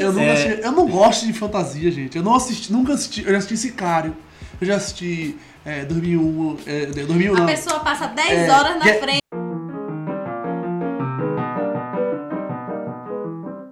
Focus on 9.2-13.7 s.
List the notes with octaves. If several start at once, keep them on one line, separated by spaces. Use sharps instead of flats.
F3 A#3
E3
G#3 C#4
D#3
G3 C4
A#2
F3 A#3 C#4
F3
A#3 C#4
C3
D#3 G#3 B3
B2
G3 A#3 D4
B2
G3 B3
D3
G3 C4 D#4
B2
G3 A#3 D#4
B2
G#3 B3
E3
G3 C4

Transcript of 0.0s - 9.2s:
Eu, nunca É. assisti- eu não gosto de fantasia, gente. Eu não assisti, nunca assisti. Eu já assisti Sicário. Eu já assisti é, 2001. É, 2001 A não. pessoa passa 10 É, horas na frente.